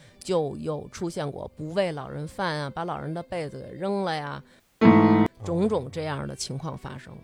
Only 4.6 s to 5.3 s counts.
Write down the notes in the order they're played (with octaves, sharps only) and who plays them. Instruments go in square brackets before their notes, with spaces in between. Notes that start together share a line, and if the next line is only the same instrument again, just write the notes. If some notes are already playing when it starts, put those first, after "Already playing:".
[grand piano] G#2 E3 A3